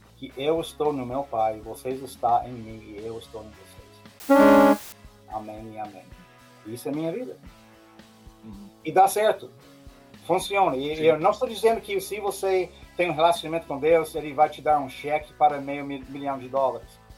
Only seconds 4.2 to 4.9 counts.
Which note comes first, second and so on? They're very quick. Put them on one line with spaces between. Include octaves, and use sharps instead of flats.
C#4 D4 G#3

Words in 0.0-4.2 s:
que eu estou no meu Pai, vocês estão em mim e eu estou em vocês.